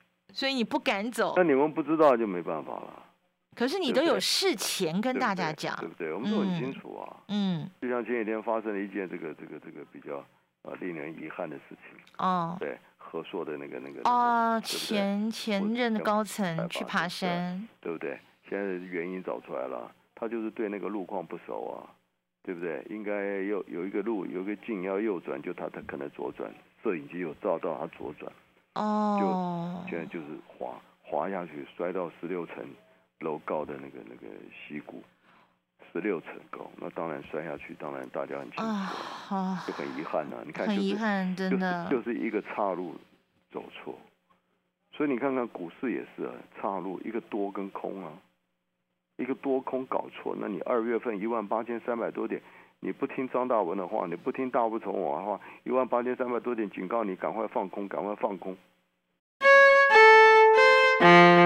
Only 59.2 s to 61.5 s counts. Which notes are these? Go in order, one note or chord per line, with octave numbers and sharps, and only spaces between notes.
C#5
A4
C5
F3